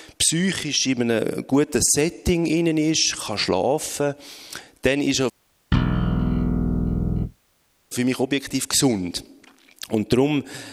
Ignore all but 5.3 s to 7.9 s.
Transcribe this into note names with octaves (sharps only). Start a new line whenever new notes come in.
E1 B1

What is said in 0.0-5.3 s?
psychisch in einem guten Setting innen ist, kann schlafen, dann ist er